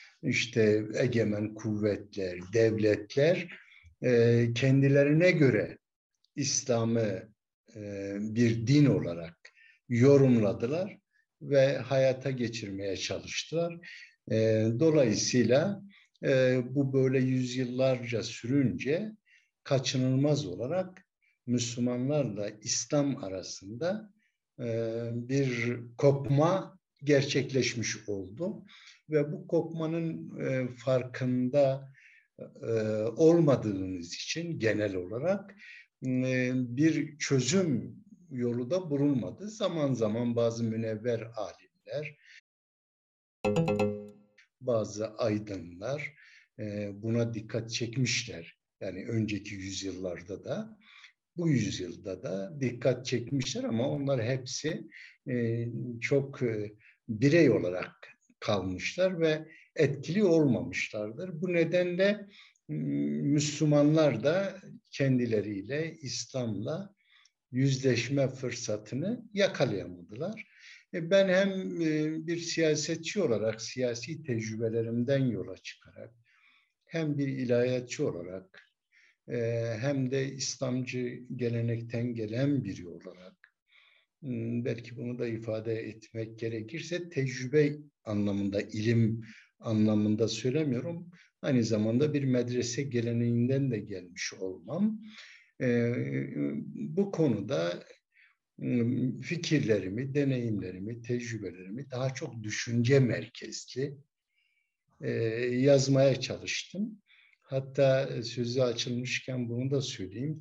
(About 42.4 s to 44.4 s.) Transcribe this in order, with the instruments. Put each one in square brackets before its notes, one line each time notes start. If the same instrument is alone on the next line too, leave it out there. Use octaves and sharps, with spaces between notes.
[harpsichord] G#2
E3
G#2
G#2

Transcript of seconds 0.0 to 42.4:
işte egemen kuvvetler, devletler e, kendilerine göre İslam'ı e, bir din olarak yorumladılar ve hayata geçirmeye çalıştılar. E, dolayısıyla e, bu böyle yüzyıllarca sürünce kaçınılmaz olarak Müslümanlarla İslam arasında e, bir kopma gerçekleşmiş oldu ve bu kopmanın e, farkında e, olmadığımız için genel olarak e, bir çözüm yolu da bulunmadı. Zaman zaman bazı münevver alimler,